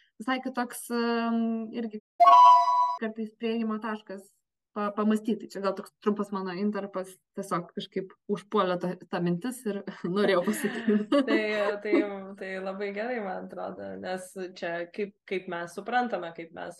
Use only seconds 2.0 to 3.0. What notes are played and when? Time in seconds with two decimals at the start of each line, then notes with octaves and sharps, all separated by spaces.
2.20 F5
2.26 C#6
2.31 B5